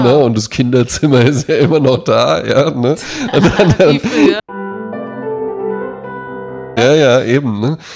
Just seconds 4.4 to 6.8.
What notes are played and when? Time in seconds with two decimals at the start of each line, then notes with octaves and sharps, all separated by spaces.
4.48 G3 B4
4.71 A2
4.93 C3 D5
5.07 B4
5.15 C3
5.22 A4
5.37 C2 A4
5.48 G4
5.59 G3 A4
5.70 B4
5.81 C2 C5
6.04 C3 B4
6.26 C2
6.48 C2